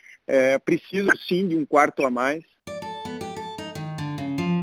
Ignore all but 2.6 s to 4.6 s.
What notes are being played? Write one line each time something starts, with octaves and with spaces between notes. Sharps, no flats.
D5
A4
B3
G4
A4
D#4
D#3
D3
C#3
F3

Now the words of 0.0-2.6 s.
É, preciso sim de um quarto a mais,